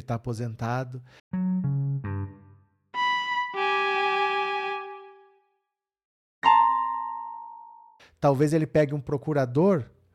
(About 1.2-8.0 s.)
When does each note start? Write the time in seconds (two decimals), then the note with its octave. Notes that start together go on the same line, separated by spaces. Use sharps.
1.33 F#3
1.64 C#3
2.04 G2
2.96 B5
3.55 G4 G#5
6.43 A5 A#5 C6 A#6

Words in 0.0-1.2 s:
e está aposentado.